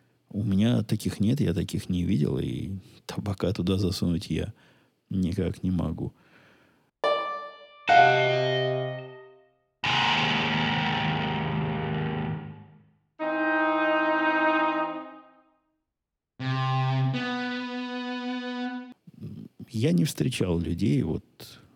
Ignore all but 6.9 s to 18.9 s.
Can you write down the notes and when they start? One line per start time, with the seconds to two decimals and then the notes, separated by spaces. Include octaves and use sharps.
7.04 D5
7.89 C3 D#5 F5 F#5 A5
9.84 D#2 G#2
13.20 E3 C4 D#4
16.40 C3
17.14 B3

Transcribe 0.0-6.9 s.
У меня таких нет, я таких не видел, и табака туда засунуть я никак не могу.